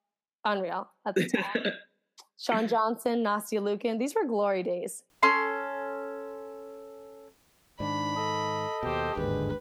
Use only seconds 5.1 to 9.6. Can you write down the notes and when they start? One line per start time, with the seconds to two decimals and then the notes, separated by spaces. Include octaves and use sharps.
5.23 C#4 A4 C6
7.80 G#2 D#3 D4 B5
8.16 A4 D#5
8.83 D#2 B2 G4 C5
9.17 G1 D#2 G#2 D3 G#3 B4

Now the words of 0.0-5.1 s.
unreal at the time. Shawn Johnson, Nastia Liukin, these were glory days.